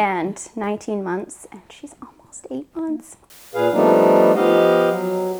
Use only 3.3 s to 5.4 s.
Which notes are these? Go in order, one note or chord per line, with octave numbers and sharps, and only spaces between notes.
A#2 G#4 B4 F5
F3 G3 A3 B3 D4 D#4
F3 B3 G4 D#5 F5
F#3